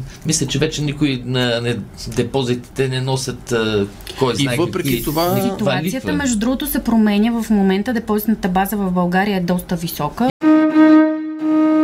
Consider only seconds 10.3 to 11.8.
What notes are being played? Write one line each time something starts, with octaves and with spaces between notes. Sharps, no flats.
D#4
D#4
D#4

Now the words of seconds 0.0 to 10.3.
мисля, че вече никой на, не, депозитите не носят кой знае. И въпреки какви, това... Ситуацията, между другото, се променя в момента. Депозитната база в България е доста висока.